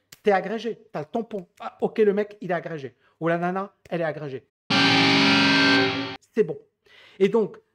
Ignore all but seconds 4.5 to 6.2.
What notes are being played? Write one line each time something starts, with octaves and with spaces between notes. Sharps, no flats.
C#4 G4